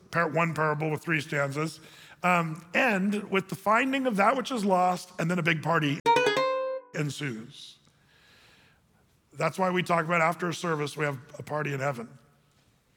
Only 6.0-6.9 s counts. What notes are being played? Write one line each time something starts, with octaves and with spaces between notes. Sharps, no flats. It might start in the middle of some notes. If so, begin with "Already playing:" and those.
A#4
B4
G#4
C5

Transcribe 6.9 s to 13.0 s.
ensues. That's why we talk about after a service, we have a party in heaven.